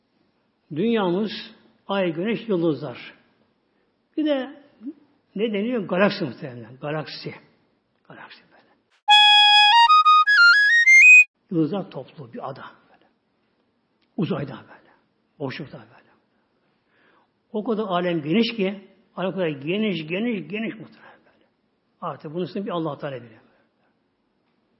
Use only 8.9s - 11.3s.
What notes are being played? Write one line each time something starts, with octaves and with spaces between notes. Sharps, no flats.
G#5
A#5
D#6
D#6
G#6
F6
G#6
A#6
C7
D#7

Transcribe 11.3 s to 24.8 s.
Yıldızlar toplu bir ada böyle. Uzayda böyle. Boşlukta böyle. O kadar alem geniş ki o kadar geniş, geniş, geniş muhtemelen böyle. Artık bunun bir Allah Teala bilir.